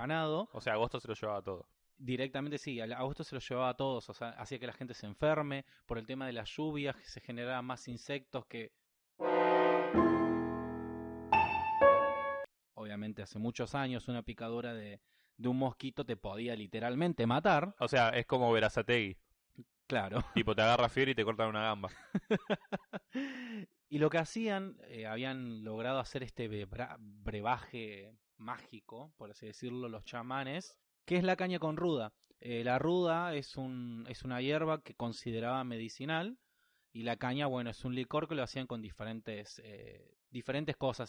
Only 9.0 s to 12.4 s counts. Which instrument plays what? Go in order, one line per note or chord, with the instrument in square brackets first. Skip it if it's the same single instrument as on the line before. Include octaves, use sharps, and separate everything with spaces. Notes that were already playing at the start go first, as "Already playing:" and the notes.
[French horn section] D2 F3 D#4 F#4 B4
[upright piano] E1 E4 C6
A5 E7
[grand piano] C#5